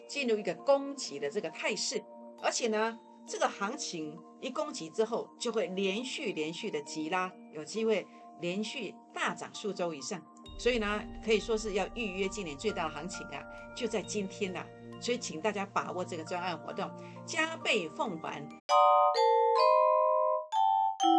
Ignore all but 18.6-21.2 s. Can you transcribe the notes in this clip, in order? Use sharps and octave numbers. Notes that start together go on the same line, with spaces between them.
D5 F#5 G#5 A#5 C6 D#6
A#4 C5 A5
C5 D#5 B5 C6
G5 A5
E4 F#5 G5